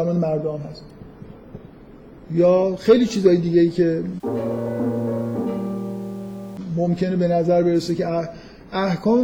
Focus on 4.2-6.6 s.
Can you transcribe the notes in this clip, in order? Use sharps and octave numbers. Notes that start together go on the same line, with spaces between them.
A#2 A#3 G4
A#4 C#5
B4 D5
B4 D5
A#2 A#3
A#4 C#5
A#2 G3 A#3 G4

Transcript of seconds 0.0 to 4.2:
مورد مردان هست. یا خیلی چیزای دیگه ای که